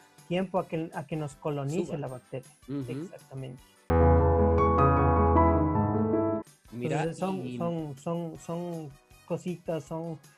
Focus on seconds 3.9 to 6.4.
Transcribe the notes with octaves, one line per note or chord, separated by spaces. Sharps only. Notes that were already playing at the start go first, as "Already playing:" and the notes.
Already playing: E2
C#3
E2 A5
G#3
E2 C#6
C#3 D#6
E2 C#6
G#3 C#6
E4 B5
D#3
G#2 A5
A3
E4